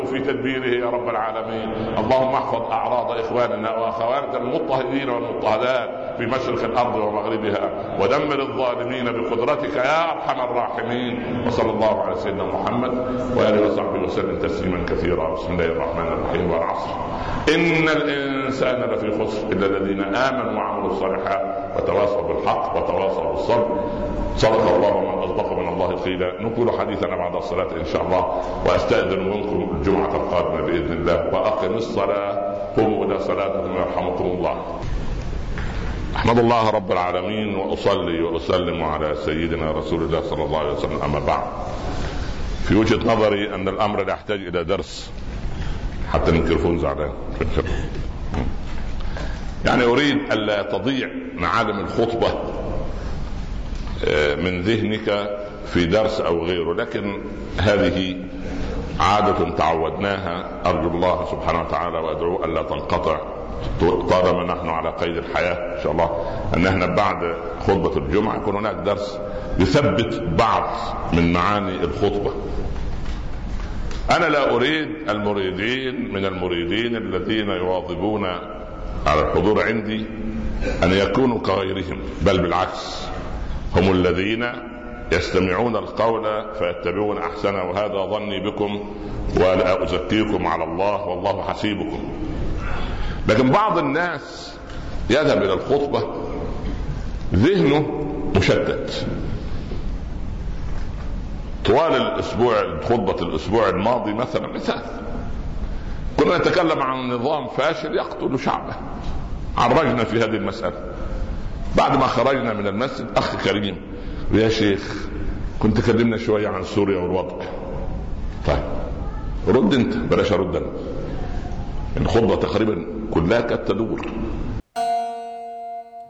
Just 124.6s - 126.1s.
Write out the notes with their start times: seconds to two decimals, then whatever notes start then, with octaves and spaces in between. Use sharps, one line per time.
124.76 A#3 F5 F#5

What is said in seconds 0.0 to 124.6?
في تدبيره يا رب العالمين. اللهم احفظ أعراض إخواننا واخواتنا المضطهدين والمضطهدات في مشرق الأرض ومغربها ودمر الظالمين بقدرتك يا أرحم الراحمين. وصلى الله على سيدنا محمد وآله وصحبه وسلم تسليما كثيرا. بسم الله الرحمن الرحيم والعصر. إن الإنسان لفي خسر إلا الذين آمنوا وعملوا الصالحات وتواصوا بالحق وتواصوا بالصبر. صدق الله ومن أصدق من الله قيلا. نقول حديثنا بعد الصلاة إن شاء الله. وأستأذن منكم الجمعة القادمة بإذن الله. وأقم الصلاة. قوموا إلى صلاتكم يرحمكم الله. أحمد الله رب العالمين. وأصلي وأسلم على سيدنا رسول الله صلى الله عليه وسلم. أما بعد. في وجهة نظري أن الأمر لا يحتاج إلى درس. حتى الميكروفون زعلان. يعني أريد ألا تضيع معالم الخطبة آه، من ذهنك في درس أو غيره لكن هذه عادة تعودناها. أرجو الله سبحانه وتعالى وأدعو ألا تنقطع. طالما نحن على قيد الحياة إن شاء الله. أن إحنا بعد خطبة الجمعة يكون هناك درس يثبت بعض من معاني الخطبة. أنا لا أريد المريدين من المريدين الذين يواظبون على الحضور عندي أن يكونوا كغيرهم بل بالعكس. هم الذين يستمعون القول فيتبعون أحسنه وهذا ظني بكم ولا أزكيكم على الله والله حسيبكم. لكن بعض الناس يذهب إلى الخطبة ذهنه مشتت. طوال الأسبوع خطبة الأسبوع الماضي مثلا مثال. كنا نتكلم عن نظام فاشل يقتل شعبه. عرجنا في هذه المسألة. بعد ما خرجنا من المسجد أخ كريم يا شيخ كنت كلمنا شوية عن سوريا والوضع. طيب رد أنت بلاش أرد أنا. الخطبه تقريبا كلها كانت تدور.